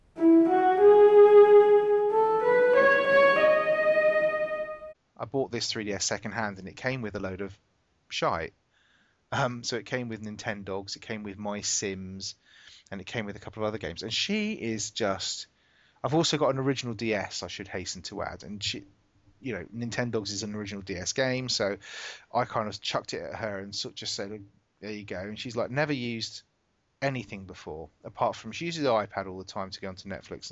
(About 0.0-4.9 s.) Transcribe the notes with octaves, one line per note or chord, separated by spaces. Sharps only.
E4
F#4
G#4
A4
B4
C#5
C#5
D#5